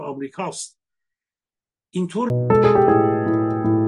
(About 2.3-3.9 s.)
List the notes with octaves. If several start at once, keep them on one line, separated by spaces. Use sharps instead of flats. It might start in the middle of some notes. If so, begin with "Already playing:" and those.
Already playing: B2
G#3 A4
G#4
G4
A2 G#4
A2
A2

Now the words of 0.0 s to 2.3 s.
آمریکاست اینطور